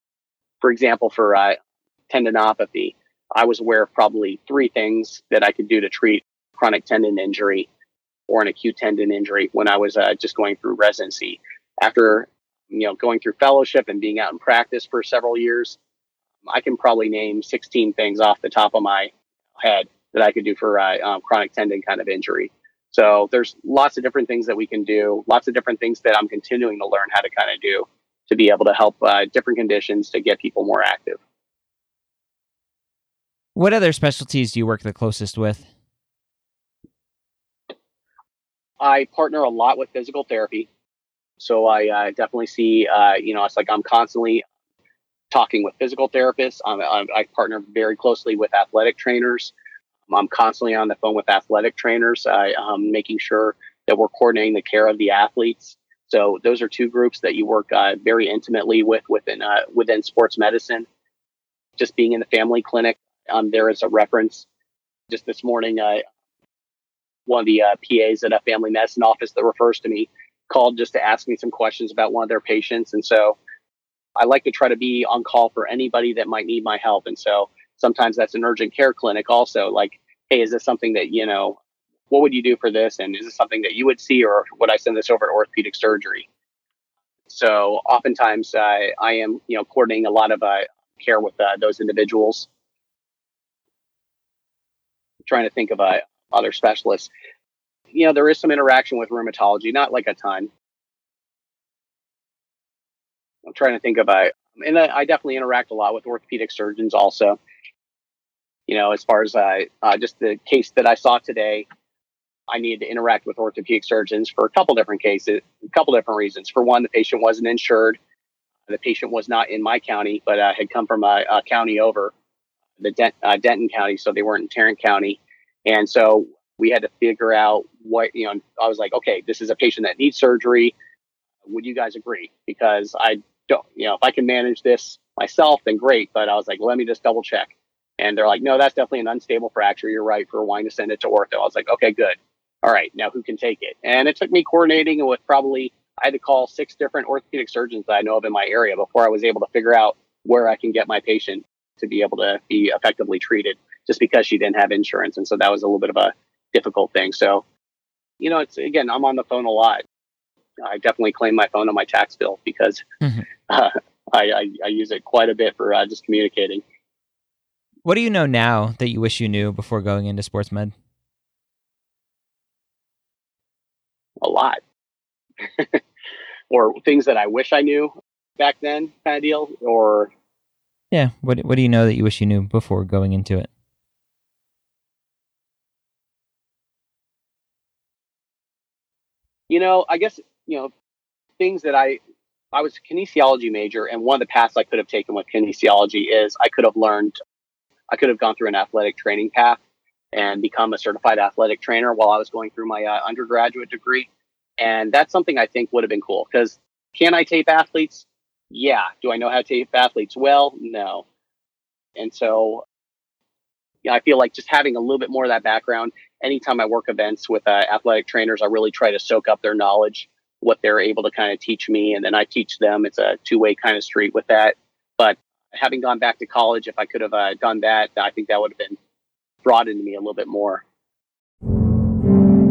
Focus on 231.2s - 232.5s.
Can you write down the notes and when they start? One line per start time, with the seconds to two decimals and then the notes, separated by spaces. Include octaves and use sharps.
231.44 F1 A#1 G2
231.99 G1 F2 C3 G3 A3 C4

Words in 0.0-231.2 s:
For example, for uh, tendinopathy, I was aware of probably three things that I could do to treat chronic tendon injury or an acute tendon injury when I was uh, just going through residency. After you know going through fellowship and being out in practice for several years, I can probably name 16 things off the top of my head that I could do for uh, um, chronic tendon kind of injury. So there's lots of different things that we can do, lots of different things that I'm continuing to learn how to kind of do to be able to help uh, different conditions to get people more active. What other specialties do you work the closest with? I partner a lot with physical therapy. So I uh, definitely see, uh, you know, it's like I'm constantly talking with physical therapists. I'm, I'm, i partner very closely with athletic trainers. I'm constantly on the phone with athletic trainers, I, um, making sure that we're coordinating the care of the athletes. So those are two groups that you work uh, very intimately with within uh, within sports medicine. Just being in the family clinic, um, there is a reference just this morning. Uh, one of the uh, PAs at a family medicine office that refers to me called just to ask me some questions about one of their patients. And so I like to try to be on call for anybody that might need my help. And so sometimes that's an urgent care clinic also like, hey, is this something that, you know, what would you do for this? And is this something that you would see or would I send this over to orthopedic surgery? So oftentimes uh, I am, you know, coordinating a lot of uh, care with uh, those individuals trying to think of uh, other specialists. You know, there is some interaction with rheumatology, not like a ton. I'm trying to think about, and I, I definitely interact a lot with orthopedic surgeons also. You know, as far as uh, uh, just the case that I saw today, I needed to interact with orthopedic surgeons for a couple different cases, a couple different reasons. For one, the patient wasn't insured. The patient was not in my county, but uh, had come from a, a county over the uh, Denton County, so they weren't in Tarrant County. And so we had to figure out what, you know, I was like, okay, this is a patient that needs surgery. Would you guys agree? Because I don't, you know, if I can manage this myself, then great. But I was like, let me just double check. And they're like, no, that's definitely an unstable fracture. You're right for wanting to send it to ortho. I was like, okay, good. All right, now who can take it? And it took me coordinating with probably, I had to call six different orthopedic surgeons that I know of in my area before I was able to figure out where I can get my patient to be able to be effectively treated just because she didn't have insurance. And so that was a little bit of a difficult thing. So, you know, it's again, I'm on the phone a lot. I definitely claim my phone on my tax bill because mm-hmm. uh, I, I, I, use it quite a bit for uh, just communicating. What do you know now that you wish you knew before going into sports med? A lot. or things that I wish I knew back then, kind of deal, or yeah. What What do you know that you wish you knew before going into it? You know, I guess you know things that I I was a kinesiology major, and one of the paths I could have taken with kinesiology is I could have learned, I could have gone through an athletic training path and become a certified athletic trainer while I was going through my uh, undergraduate degree, and that's something I think would have been cool because Can I tape athletes? Yeah. Do I know how to tape athletes well? No. And so, yeah, I feel like just having a little bit more of that background. Anytime I work events with uh, athletic trainers, I really try to soak up their knowledge, what they're able to kind of teach me, and then I teach them. It's a two way kind of street with that. But having gone back to college, if I could have uh, done that, I think that would have been brought into me a little bit more.